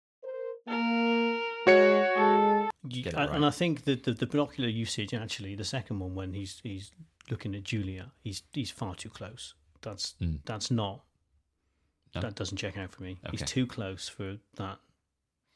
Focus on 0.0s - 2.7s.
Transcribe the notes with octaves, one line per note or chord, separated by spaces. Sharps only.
A#4 C5
A#3 A#4
G#3 F#4 C#5 C#7
G#3 A4